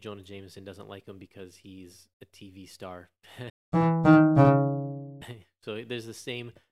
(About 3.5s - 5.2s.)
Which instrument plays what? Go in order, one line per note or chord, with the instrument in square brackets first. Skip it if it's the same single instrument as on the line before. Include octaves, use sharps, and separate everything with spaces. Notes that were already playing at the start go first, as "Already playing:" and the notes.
[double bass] E3
D#3
C#3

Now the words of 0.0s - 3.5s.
Jonah Jameson doesn't like him because he's a TV star.